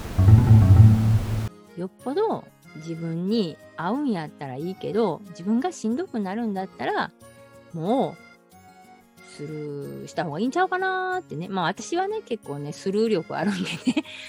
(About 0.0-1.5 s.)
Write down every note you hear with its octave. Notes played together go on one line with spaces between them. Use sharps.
F#2
A2
B2
A2
F#2
A2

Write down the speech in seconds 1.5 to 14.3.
よっぽど自分に合うんやったらいいけど、自分がしんどくなるんだったら、もう、スルーした方がいいんちゃうかなってね。まあ私はね、結構ね、スルー力あるんでね、